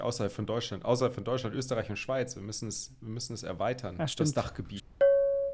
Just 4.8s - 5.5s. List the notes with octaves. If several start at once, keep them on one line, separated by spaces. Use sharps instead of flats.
C#5